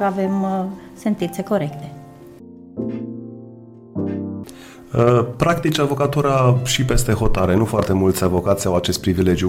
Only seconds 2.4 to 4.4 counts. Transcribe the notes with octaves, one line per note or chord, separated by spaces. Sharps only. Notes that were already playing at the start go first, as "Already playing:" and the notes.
Already playing: F2 A#3
A#2 A3 C4 E4 G4
G2 E3 A#3 D4 G4